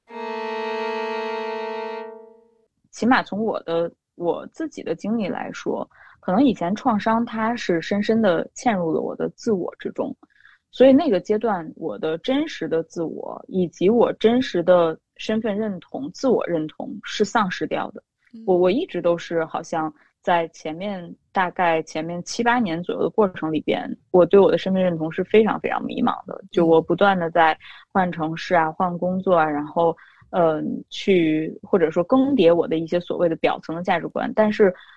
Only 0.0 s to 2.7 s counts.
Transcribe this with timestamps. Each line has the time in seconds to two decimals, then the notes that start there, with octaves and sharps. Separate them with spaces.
0.10 A3 A#3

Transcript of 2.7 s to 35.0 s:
起码从我的我自己的经历来说，可能以前创伤它是深深的嵌入了我的自我之中，所以那个阶段，我的真实的自我以及我真实的身份认同、自我认同是丧失掉的。我我一直都是好像在前面大概前面七八年左右的过程里边，我对我的身份认同是非常非常迷茫的，就我不断的在换城市啊、换工作啊，然后。嗯，去或者说更迭我的一些所谓的表层的价值观，但是